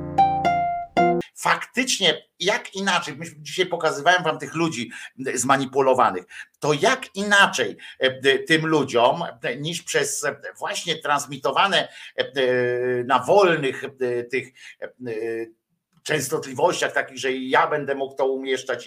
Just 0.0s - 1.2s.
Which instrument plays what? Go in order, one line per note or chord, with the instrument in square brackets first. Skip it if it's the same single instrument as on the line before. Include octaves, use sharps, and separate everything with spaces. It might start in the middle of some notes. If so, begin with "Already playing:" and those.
Already playing: [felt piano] F2 D3 F3
[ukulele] G5
F5
[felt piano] F3 B3 F4 [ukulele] F5